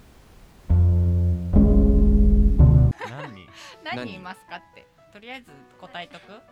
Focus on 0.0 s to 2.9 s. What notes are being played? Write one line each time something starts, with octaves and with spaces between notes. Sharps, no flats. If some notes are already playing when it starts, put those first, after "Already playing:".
F2
D#1 A1 G#3 C#4
C#2 B2 D3